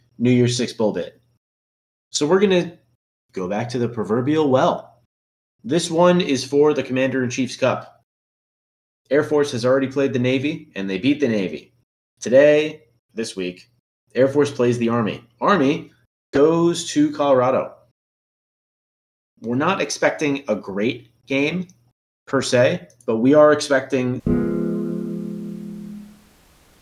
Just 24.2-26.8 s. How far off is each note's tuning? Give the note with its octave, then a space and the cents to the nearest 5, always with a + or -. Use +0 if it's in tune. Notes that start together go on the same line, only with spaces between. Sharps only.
F3 -30 G#3 +5 B3 -30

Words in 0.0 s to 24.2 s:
New Year's Six Bowl bid. So we're going to go back to the proverbial well. This one is for the Commander in Chief's Cup. Air Force has already played the Navy, and they beat the Navy. Today, this week, Air Force plays the Army. Army goes to Colorado. We're not expecting a great game per se, but we are expecting